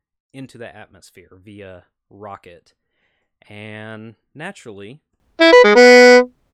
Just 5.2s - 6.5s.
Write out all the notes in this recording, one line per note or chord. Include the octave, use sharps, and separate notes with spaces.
E4
B4
G#3
B3